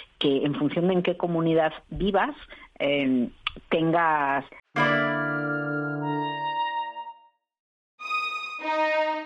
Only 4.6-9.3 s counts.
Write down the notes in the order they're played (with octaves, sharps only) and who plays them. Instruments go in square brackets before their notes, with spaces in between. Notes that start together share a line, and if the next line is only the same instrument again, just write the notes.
[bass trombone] D3 [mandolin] A#3 E4 D5 [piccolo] F6
[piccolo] A#5
[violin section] D#6
D#4